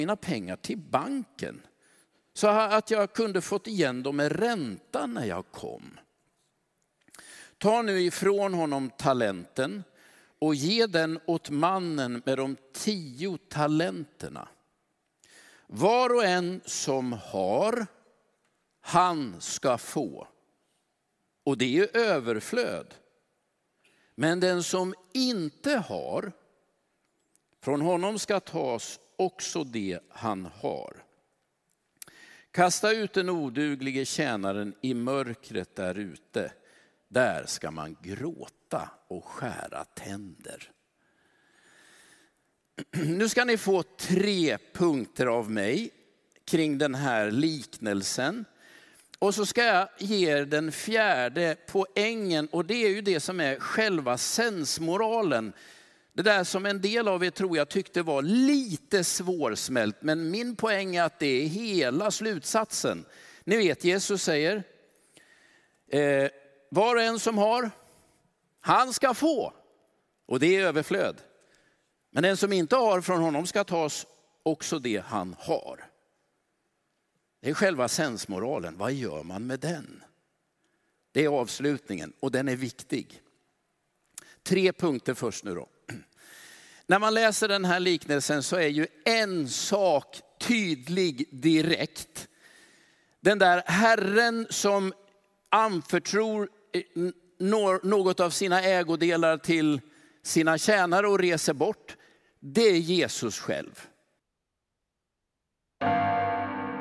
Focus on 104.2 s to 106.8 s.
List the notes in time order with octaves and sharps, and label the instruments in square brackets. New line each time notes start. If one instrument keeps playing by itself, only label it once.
[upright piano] G#1 G2 [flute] F5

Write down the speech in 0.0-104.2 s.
mina pengar till banken så att jag kunde fått igen dem med ränta när jag kom. Ta nu ifrån honom talenten och ge den åt mannen med de tio talenterna. Var och en som har, han ska få. Och det är överflöd. Men den som inte har, från honom ska tas också det han har. Kasta ut den oduglige tjänaren i mörkret där ute. Där ska man gråta och skära tänder. Nu ska ni få tre punkter av mig kring den här liknelsen. Och så ska jag ge er den fjärde poängen och det är ju det som är själva sensmoralen. Det där som en del av er tror jag tyckte var lite svårsmält, men min poäng är att det är hela slutsatsen. Ni vet Jesus säger, eh, var och en som har, han ska få. Och det är överflöd. Men den som inte har från honom ska tas också det han har. Det är själva sensmoralen. Vad gör man med den? Det är avslutningen och den är viktig. Tre punkter först nu då. När man läser den här liknelsen så är ju en sak tydlig direkt. Den där Herren som anförtror något av sina ägodelar till sina tjänare och reser bort, det är Jesus själv.